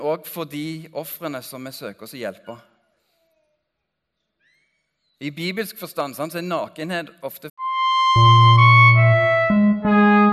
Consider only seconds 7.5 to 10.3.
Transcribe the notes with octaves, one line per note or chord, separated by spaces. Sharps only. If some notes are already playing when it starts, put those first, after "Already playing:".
C6
A#2
C#6
E5
G#3
G#3 G#4